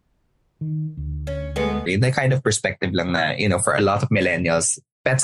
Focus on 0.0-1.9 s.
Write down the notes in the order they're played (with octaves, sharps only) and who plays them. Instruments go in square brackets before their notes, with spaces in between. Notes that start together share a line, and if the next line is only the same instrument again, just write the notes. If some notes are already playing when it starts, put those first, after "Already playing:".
[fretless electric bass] D#3
D2
[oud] C#4
G#3 A3 B3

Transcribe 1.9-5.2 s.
In the kind of perspective lang na, you know, for a lot of millennials, pets